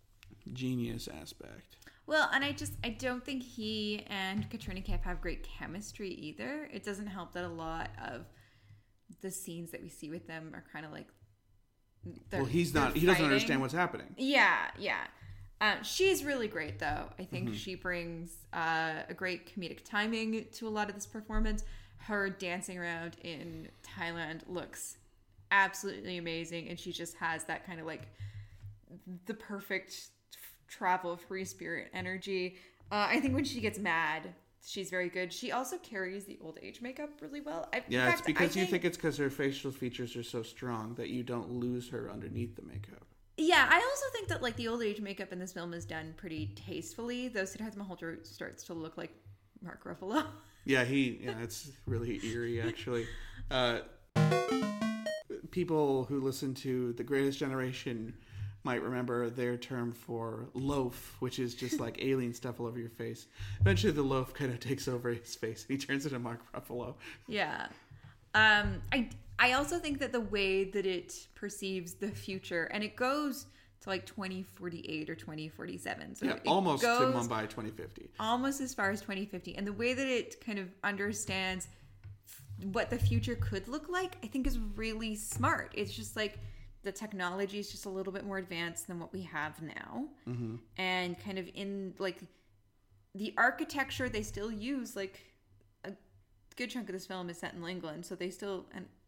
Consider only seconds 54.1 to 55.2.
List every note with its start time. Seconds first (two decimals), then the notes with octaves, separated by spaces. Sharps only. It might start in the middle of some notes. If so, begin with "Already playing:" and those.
54.16 A#2 D#3 G#3
54.31 F#4 B4 F5
54.48 C4 A4
54.62 G#3
54.81 A3
55.06 D#5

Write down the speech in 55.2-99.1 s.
people who listen to The Greatest Generation might remember their term for loaf, which is just like alien stuff all over your face. Eventually, the loaf kind of takes over his face, and he turns into Mark Ruffalo. yeah. Um, I I also think that the way that it perceives the future and it goes to like 2048 or 2047. So Yeah, almost to Mumbai 2050. almost as far as 2050 and the way that it kind of understands what the future could look like i think is really smart it's just like the technology is just a little bit more advanced than what we have now mm-hmm. and kind of in like the architecture they still use like a good chunk of this film is set in england so they still and